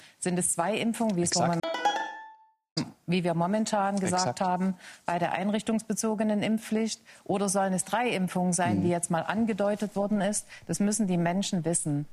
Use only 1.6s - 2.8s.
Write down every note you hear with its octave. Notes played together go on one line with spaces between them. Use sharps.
E4
B4
G#5
A5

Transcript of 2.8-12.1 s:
wie wir momentan gesagt Exakt. haben, bei der einrichtungsbezogenen Impfpflicht? Oder sollen es drei Impfungen sein, mhm. wie jetzt mal angedeutet worden ist? Das müssen die Menschen wissen.